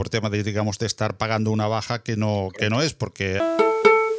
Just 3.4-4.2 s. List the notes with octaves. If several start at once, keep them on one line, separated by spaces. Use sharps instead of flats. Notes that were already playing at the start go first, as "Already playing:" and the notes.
Already playing: E4
A4
A4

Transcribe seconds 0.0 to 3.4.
por tema de, digamos, de estar pagando una baja que no, que no es, porque